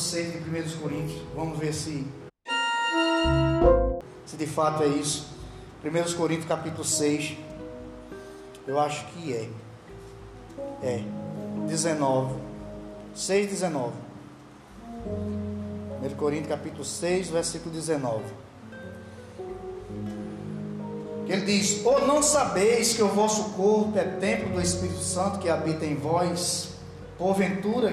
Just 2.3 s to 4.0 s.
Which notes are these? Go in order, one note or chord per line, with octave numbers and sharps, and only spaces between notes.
A#5 F6
E4
C#2 C#4
G#1 C4 F4 B4 C5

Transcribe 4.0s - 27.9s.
se de fato é isso. 1 Coríntios capítulo 6, eu acho que é. É, 19. 6, 19. 1 Coríntios capítulo 6, versículo 19. Ele diz: Ou não sabeis que o vosso corpo é templo do Espírito Santo que habita em vós? Porventura